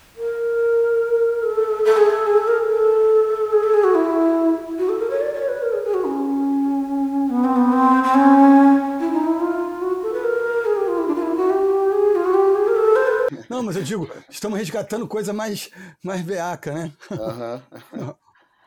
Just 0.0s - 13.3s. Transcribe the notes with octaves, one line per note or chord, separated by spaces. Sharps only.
A#4
A4
A4
G#4
A4
G#4
A4
A#4
A4
G#4
A4
G#4
F#4
E4
F#4
A4
A#4
C#5
D5
C#5
B4
A#4
G#4
G#4
F#4
C#4
B3
C4
B3
C4
C4
C#4
E4
D#4
E4
F4
F#4
A4
B4
A#4
G#4
G4
F4
E4
D4
F4
E4
F#4
G4
G#4
F4
F#4
G4
G#4
A#4
A4
C5
B4